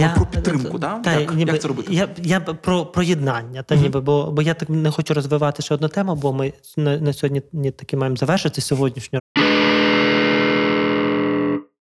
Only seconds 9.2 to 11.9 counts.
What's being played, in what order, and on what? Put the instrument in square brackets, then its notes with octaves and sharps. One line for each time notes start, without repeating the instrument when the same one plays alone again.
[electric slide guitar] D4 G#4 B4